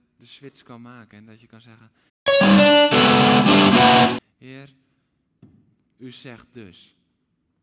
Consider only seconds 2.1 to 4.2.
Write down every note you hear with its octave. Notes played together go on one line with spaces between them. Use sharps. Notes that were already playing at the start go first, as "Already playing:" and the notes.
C#5
G3 C4 D#4
D4 D5
G#3 A3 B3 F#4 A4
G3 A3 D4 F4 G4
A#3 C#4 E4 F#4 B4 F#5